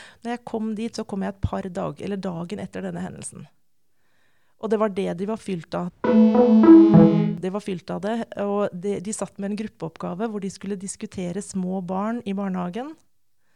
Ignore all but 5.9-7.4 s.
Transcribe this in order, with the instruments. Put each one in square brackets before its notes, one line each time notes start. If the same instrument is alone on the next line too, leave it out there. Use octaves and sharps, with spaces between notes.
[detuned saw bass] A3 [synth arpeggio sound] B4
[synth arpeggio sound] B3
[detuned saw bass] G#3 [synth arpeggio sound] E4
[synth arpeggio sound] E3